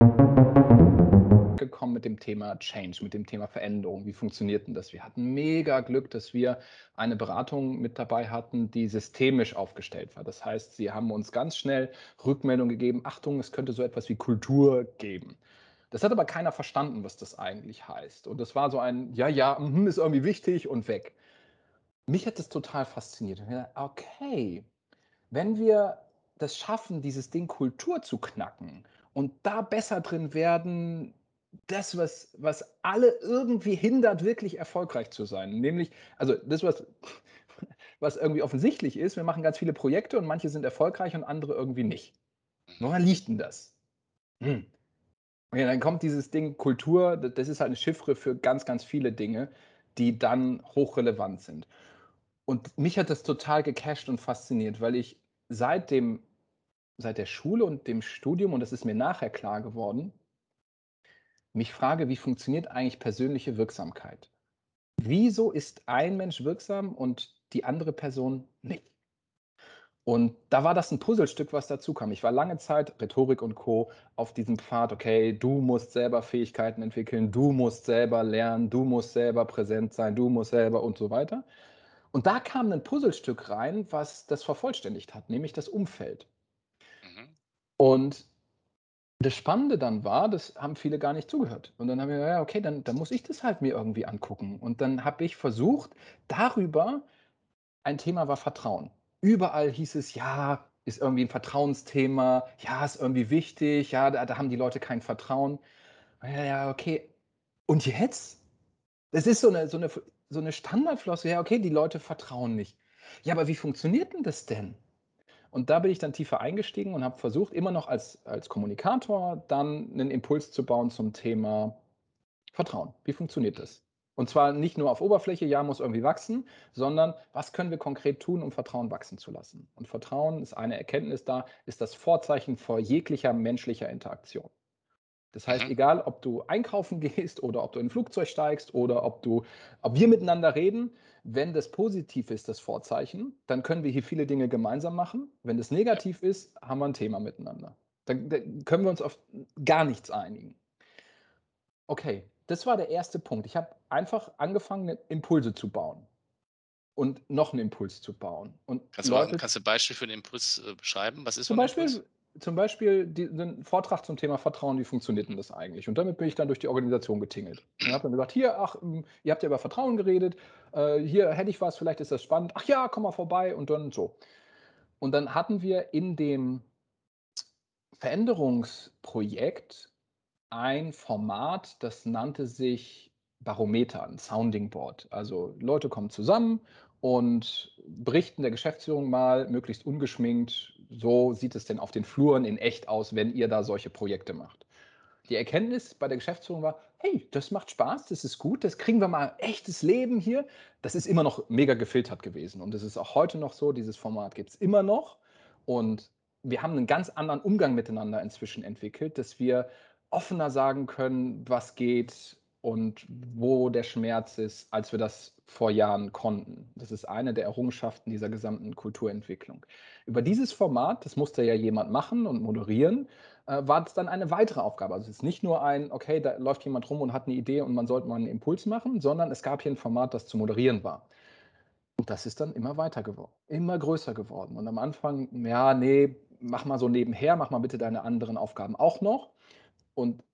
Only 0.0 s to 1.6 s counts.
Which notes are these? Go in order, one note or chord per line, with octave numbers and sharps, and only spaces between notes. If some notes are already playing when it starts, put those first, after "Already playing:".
A#2
C#3
C3
C#3
A#2
E2
F2
F2
G2
G#2